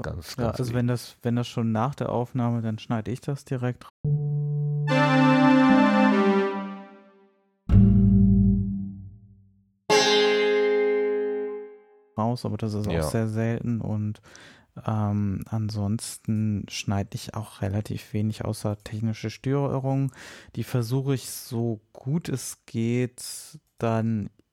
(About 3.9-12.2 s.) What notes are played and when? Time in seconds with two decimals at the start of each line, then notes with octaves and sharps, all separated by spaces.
4.05 D3
4.87 C4 D4 A5
5.70 G#3
6.11 G3
7.69 A1 G2
9.90 G#3 C4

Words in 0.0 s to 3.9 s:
ganz, ganz. Ja, also wenn das, wenn das schon nach der Aufnahme, dann schneide ich das direkt